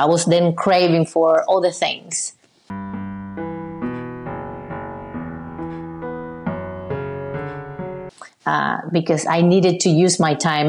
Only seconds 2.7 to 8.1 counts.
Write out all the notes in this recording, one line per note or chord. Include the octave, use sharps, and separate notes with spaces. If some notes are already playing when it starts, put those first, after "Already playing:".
Already playing: G2
G2
E3
B2
F#1
F#1
E2
E3
B3
F#2
C#3
D3
F#3